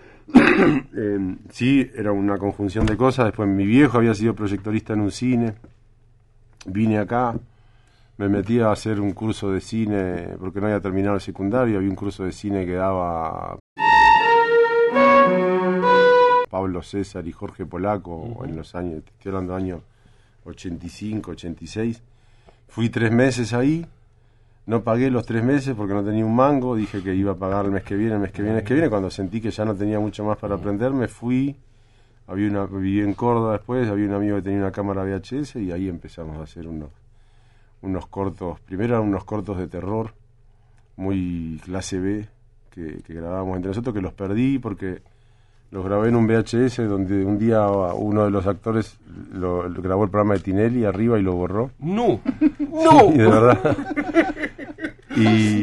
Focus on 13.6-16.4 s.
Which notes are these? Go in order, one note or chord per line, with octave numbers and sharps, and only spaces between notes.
A5 A#5
A#4
B3 C#5
F#3
B4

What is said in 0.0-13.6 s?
Eh, sí, era una conjunción de cosas. Después mi viejo había sido proyectorista en un cine. Vine acá, me metí a hacer un curso de cine porque no había terminado el secundario. Había un curso de cine que daba